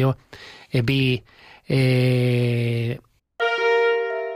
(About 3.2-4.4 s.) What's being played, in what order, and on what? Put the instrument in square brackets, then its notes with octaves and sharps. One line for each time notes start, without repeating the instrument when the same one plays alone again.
[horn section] A#4 [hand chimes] F5
[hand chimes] G4
F5
G4
E5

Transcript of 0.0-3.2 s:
yo eh, vi eh,